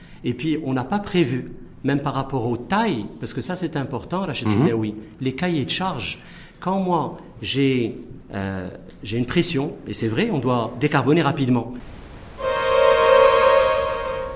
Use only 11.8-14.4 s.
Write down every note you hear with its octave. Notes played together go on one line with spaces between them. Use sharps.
A#4 C5 C#5 D#5